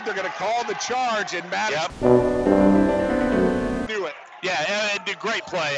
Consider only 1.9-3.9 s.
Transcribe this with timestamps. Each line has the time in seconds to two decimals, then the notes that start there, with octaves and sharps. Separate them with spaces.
2.03 B2 D4
2.46 G2 C4
2.60 D4
2.75 E4
2.88 D4
2.99 C4
3.10 B3
3.21 B3
3.32 F#2 A3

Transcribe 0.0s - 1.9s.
They're going to call the charge, and Maddox Yep.